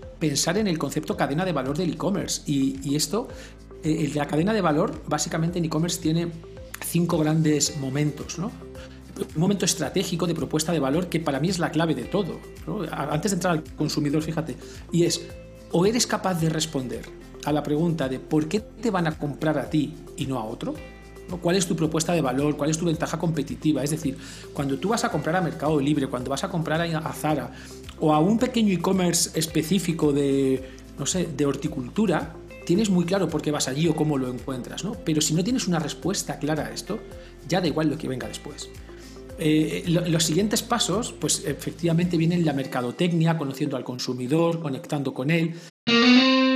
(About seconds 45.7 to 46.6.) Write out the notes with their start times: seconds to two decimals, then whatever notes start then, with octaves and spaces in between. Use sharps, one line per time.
45.88 A#3
46.02 B3
46.16 C4